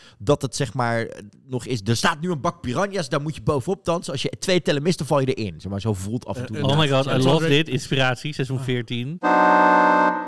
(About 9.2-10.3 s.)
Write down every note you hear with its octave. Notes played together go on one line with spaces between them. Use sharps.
F#3 B3 D4 D#4 C5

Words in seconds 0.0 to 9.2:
dat het zeg maar eh, nog is. Er staat nu een bak piranha's, daar moet je bovenop dansen. Als je twee tellen mist, dan val je erin. Zeg maar, zo voelt af en toe. Eh, de Oh my god, I love dit. Inspiratie, seizoen 14.